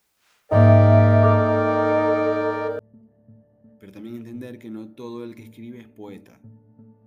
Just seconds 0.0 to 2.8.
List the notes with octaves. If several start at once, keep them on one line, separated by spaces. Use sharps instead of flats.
G#2 A#3 D#4 A#4 D5 E5 G5
A4 D6 F6 A6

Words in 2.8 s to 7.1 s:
Pero también entender que no todo el que escribe es poeta.